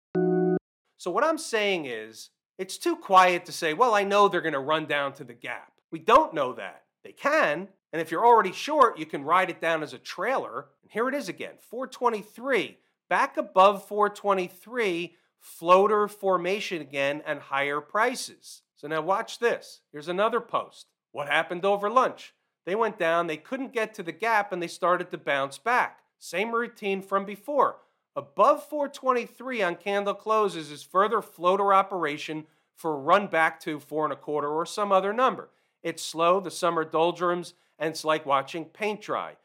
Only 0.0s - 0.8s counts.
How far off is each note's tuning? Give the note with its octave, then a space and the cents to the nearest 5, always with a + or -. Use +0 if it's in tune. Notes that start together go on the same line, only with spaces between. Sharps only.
F3 +0 D#4 +0 F#4 +0